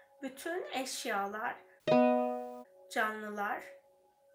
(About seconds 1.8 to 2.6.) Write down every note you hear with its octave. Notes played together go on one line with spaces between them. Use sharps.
B3 D#5